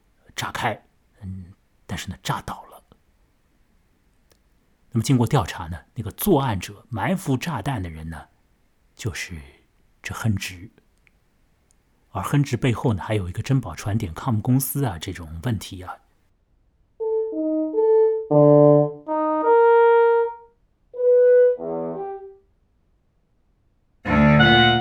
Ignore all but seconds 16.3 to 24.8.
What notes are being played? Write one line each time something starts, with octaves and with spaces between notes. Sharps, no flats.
A4
D#4
A4
D3
D#4
A#4
B4
E2
G4
D2 D3
A#2 F#5